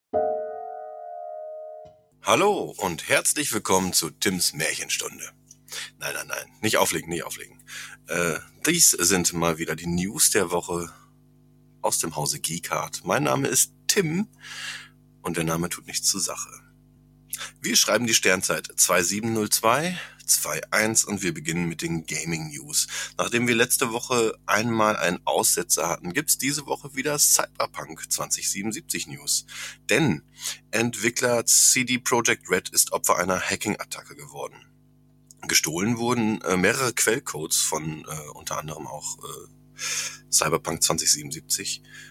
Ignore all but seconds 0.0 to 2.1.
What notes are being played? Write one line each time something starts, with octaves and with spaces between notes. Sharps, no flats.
A4 D#5 F5 F#5